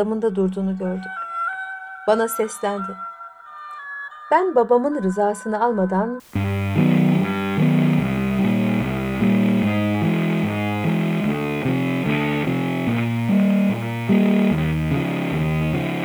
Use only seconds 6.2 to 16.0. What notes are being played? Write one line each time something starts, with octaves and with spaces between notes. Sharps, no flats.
G2
D#3 F#3 B3
G2
D#3 F#3 B3
C2
G3
A#2
C2
A#2 G3
G#2
E3 G#3
G#2
E3 G#3
D2
C3 F3
D2
C3 F3
A#2
G3 A#3
A#2
G3 A#3
D#2
C#3 F3
D#2
C#3 F3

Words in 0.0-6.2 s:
damında durduğunu gördüm. Bana seslendi. Ben babamın rızasını almadan